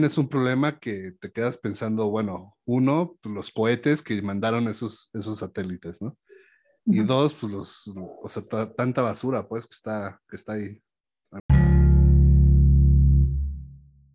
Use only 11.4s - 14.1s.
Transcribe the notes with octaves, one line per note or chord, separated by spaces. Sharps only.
C#2 F3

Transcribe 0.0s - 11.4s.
es un problema que te quedas pensando, bueno, uno, pues los cohetes que mandaron esos, esos satélites, ¿no? Y dos, pues los, o sea, tanta basura, pues, que está, que está ahí. A